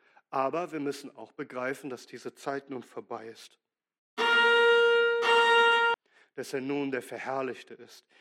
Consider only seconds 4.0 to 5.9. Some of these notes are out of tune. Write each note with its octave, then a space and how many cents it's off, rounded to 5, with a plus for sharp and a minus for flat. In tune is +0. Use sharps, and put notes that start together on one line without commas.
A#4 +10
A#4 +0